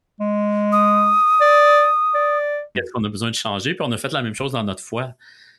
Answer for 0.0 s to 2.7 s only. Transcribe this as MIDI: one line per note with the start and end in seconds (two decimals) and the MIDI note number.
0.20 1.15 56
0.72 2.38 87
1.41 1.89 74
2.14 2.62 74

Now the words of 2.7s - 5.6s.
qu'est-ce qu'on a besoin de changer, puis on a fait la même chose dans notre foi.